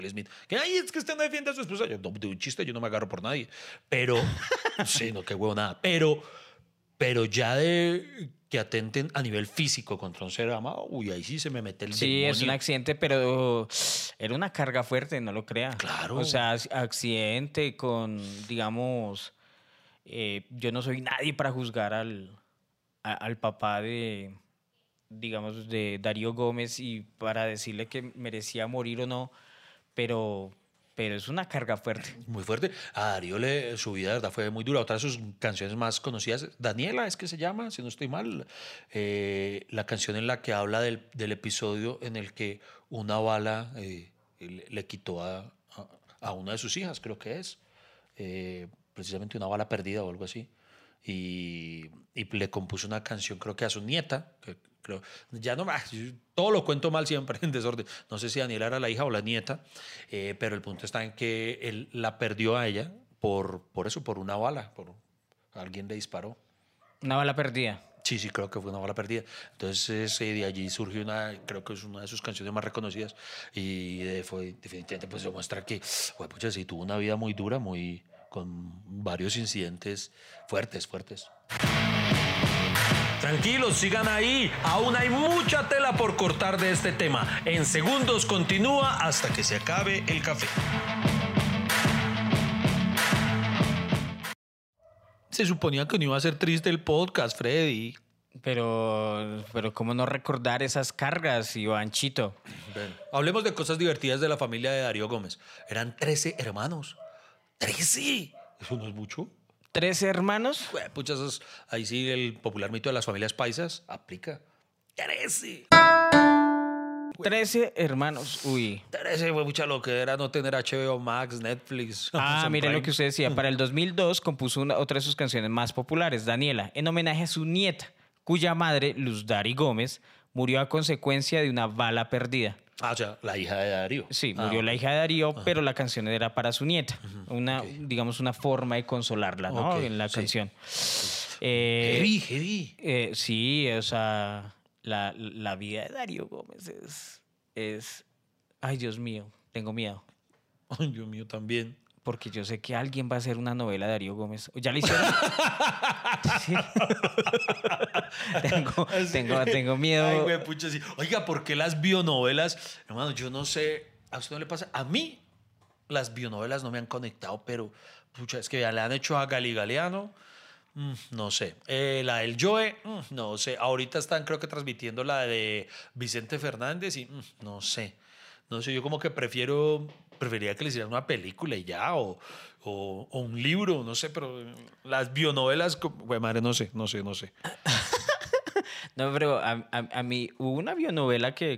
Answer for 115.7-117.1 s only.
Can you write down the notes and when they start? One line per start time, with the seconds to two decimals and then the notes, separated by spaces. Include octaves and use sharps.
115.72 E4
116.12 D4